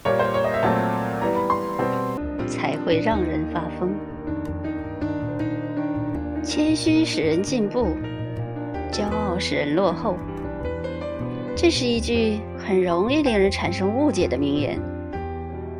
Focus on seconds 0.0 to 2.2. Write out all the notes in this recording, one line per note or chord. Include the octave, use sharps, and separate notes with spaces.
A#2 G3 A#3 C#5
C5
C#5
D#5
E5
A#2 F#3 A3 C4 A5
E3 G3 B3 A#5
B5
C6
B2 G3 C4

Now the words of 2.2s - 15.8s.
才会让人发疯。谦虚使人进步，骄傲使人落后。这是一句很容易令人产生误解的名言。